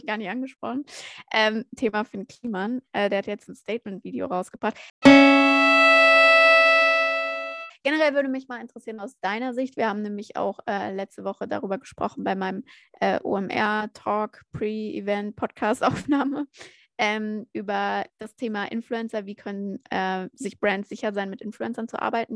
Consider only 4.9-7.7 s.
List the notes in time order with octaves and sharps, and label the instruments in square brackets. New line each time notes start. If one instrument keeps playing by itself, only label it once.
[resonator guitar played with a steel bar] C#4 [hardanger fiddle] E5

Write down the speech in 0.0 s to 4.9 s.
ich, gar nicht angesprochen. Ähm, Thema Finn Kliman, äh, der hat jetzt ein Statement-Video rausgebracht.